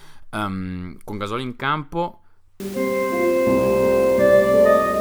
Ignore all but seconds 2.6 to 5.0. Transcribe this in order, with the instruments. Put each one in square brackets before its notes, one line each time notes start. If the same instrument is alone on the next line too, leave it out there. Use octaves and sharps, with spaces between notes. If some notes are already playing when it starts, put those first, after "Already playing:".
Already playing: [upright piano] G3
[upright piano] C4 [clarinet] C5
[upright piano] F4
C2
A3
[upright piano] C2 [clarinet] D5
[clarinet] D5
[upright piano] A3
[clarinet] D#5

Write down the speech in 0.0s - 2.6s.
Um, con Gasol in campo,